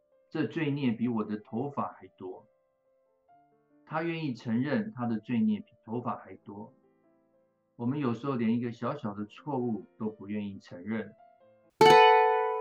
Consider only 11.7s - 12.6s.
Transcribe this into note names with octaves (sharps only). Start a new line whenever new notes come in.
A4 B4 F#5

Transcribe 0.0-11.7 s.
这罪孽比我的头发还多，他愿意承认他的罪孽比头发还多。我们有时候连一个小小的错误都不愿意承认，